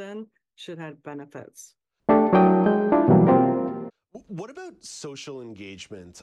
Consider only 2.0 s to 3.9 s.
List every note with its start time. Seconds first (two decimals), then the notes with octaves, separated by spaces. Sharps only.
2.09 A3 D4 G4 A4
2.33 F#3 D4 E4 A#4 G5 D#6
2.66 G#3 G6
2.92 D4 E4 F4
3.08 B2 E3 F#3 G3 A#3
3.27 A#3 C4 F4 G4 A#4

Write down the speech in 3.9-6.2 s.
What about social engagement?